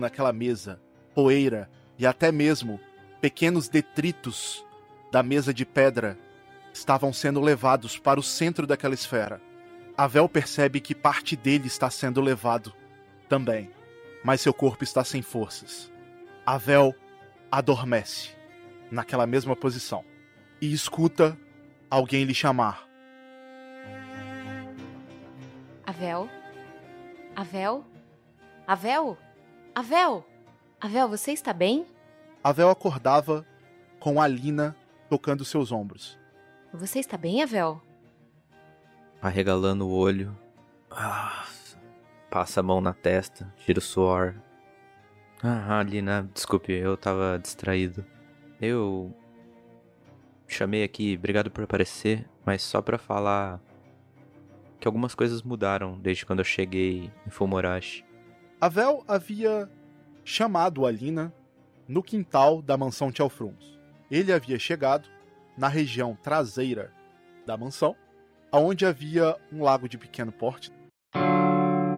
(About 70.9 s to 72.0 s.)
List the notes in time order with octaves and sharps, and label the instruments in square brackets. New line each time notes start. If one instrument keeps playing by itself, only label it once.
[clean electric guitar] D3 F#3 F4